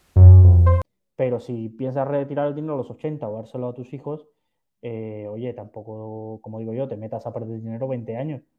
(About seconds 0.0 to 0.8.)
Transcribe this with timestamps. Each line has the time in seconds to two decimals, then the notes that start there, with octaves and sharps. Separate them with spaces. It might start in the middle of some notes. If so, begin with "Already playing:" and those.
0.16 F#2
0.44 F2
0.66 C5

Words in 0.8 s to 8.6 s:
Pero si piensas retirar el dinero a los 80 o dárselo a tus hijos, eh, oye, tampoco, como digo yo, te metas a perder dinero 20 años,